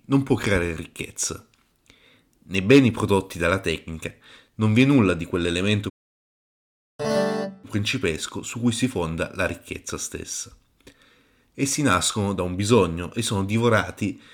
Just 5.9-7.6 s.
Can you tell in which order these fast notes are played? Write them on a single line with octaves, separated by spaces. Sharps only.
D3 A3 D4 G3